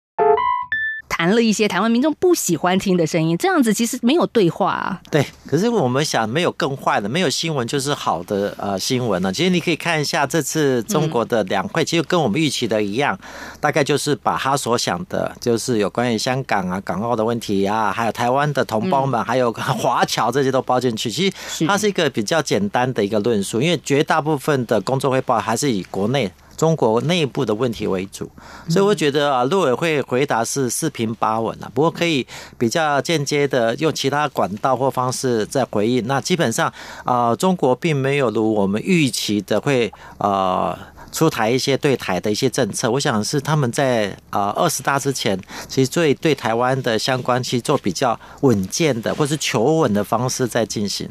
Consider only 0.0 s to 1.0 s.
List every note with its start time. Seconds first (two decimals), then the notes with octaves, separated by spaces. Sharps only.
0.19 G#4 A4 F5 A5
0.37 B5 C6
0.72 A6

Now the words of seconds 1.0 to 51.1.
谈了一些台湾民众不喜欢听的声音，这样子其实没有对话啊。对，可是我们想，没有更坏的，没有新闻就是好的呃新闻呢。其实你可以看一下这次中国的两会，其实跟我们预期的一样，大概就是把他所想的，就是有关于香港啊、港澳的问题啊，还有台湾的同胞们，还有华侨这些都包进去。其实它是一个比较简单的一个论述，因为绝大部分的工作汇报还是以国内。中国内部的问题为主，所以我觉得啊，陆委会回答是四平八稳啊。不过可以比较间接的用其他管道或方式在回应。那基本上啊，中国并没有如我们预期的会呃。出台一些对台的一些政策，我想是他们在啊二十大之前，其实最对台湾的相关，其实做比较稳健的或是求稳的方式在进行。